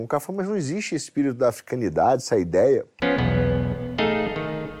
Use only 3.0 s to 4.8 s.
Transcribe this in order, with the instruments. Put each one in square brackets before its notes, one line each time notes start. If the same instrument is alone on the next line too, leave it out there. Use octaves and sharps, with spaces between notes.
[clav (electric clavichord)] F3 B3 C#4 F4
B1 E2 B3
A3 D#4 G#4 A4 D#5 F5
D#3